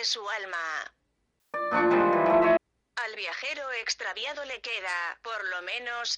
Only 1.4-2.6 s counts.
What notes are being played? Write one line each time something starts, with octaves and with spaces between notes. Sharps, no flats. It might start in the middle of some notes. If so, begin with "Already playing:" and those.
D5
A#2 F3 D4 C#6
D#3 F3 G3 G#3
E3
F3 A3
C#5 D#5 E5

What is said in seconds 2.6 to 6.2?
Al viajero extraviado le queda, por lo menos,